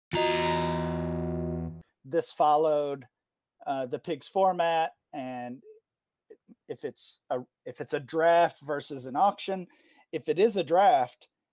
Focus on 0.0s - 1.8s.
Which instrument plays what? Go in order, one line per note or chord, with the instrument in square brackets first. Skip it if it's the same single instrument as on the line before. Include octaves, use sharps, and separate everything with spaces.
[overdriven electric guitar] E2 A#5 [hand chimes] F4 F#4 D#5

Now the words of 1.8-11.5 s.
this followed uh, the pigs format and if it's a if it's a draft versus an auction if it is a draft